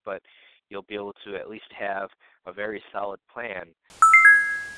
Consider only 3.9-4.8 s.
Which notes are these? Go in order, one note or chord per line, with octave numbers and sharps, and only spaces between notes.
E6
C7
G#6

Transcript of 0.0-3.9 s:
But you'll be able to at least have a very solid plan